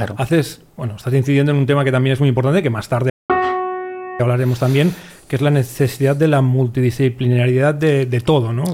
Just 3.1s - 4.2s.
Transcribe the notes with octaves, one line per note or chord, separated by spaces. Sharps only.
F#4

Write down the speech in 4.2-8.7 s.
hablaremos también, que es la necesidad de la multidisciplinaridad de, todo, ¿no?